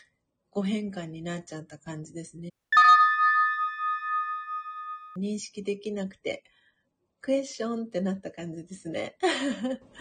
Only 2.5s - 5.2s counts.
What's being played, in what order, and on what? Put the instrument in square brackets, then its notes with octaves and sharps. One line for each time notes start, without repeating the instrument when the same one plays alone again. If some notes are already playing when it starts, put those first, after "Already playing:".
[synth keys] D#6 A6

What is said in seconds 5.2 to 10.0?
認識できなくて、クエスチョンってなった感じですね。